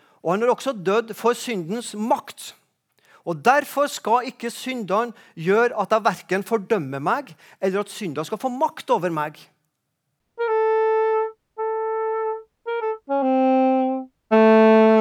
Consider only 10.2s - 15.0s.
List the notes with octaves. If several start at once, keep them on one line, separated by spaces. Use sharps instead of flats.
A#4
A4
A4
A#4
A4
C#4
C4
A3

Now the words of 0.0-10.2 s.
og han har også dødd for syndens makt. Og Derfor skal ikke syndene gjøre at jeg verken fordømmer meg, eller at syndene skal få makt over meg.